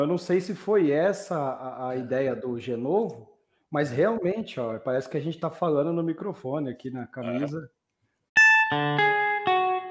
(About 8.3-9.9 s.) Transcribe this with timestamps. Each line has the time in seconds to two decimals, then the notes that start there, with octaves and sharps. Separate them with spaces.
8.37 A5
8.72 D3
8.98 G#4
9.47 F#4